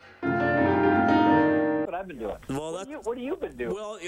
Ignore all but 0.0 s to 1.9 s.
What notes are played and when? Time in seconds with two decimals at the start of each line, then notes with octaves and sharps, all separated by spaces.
0.23 C3 F3 A3 C4 F4
0.40 D4
0.57 A#2 G3 C4 D#4
0.66 G4
0.74 F4
0.83 G4
0.91 A2 A3 C4 F4
1.08 D#4
1.26 D#3 A#3 D4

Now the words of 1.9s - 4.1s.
what I've been doing. Well, what, have you, what have you been doing? Well,